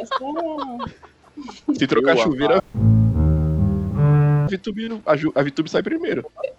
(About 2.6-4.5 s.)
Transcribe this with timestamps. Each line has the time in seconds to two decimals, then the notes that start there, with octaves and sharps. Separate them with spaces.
2.75 A1
3.15 D#2
3.57 G2
3.95 D3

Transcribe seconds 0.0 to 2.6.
É só- Se trocar Eu chuveiro, a.